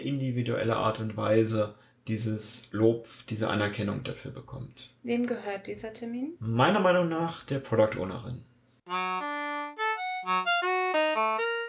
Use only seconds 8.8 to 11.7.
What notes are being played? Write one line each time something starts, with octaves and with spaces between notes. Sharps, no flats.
F#3
D4
A4
F#5
F#3
F5
F#4
D#4
A3
A#4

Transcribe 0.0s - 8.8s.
individuelle Art und Weise dieses Lob, diese Anerkennung dafür bekommt. Wem gehört dieser Termin? Meiner Meinung nach der Product Ownerin.